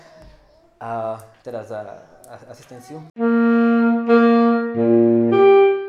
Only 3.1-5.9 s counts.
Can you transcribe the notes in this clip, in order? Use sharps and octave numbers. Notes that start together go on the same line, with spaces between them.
A#3
A#3
A#2
G4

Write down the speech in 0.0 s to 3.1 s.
a teda za asistenciu.